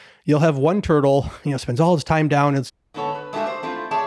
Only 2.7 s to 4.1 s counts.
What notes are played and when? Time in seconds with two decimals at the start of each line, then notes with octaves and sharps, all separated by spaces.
2.94 G#2 D3 B3 A4 C#5
3.15 B4
3.33 G#3 A3 D4 F#4 G4 E5
3.46 D4 C5
3.63 A3 C4 E4 F4
3.91 G#4 C#5 D5 E5 A5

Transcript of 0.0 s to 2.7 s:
you'll have one turtle, you know, spends all its time down,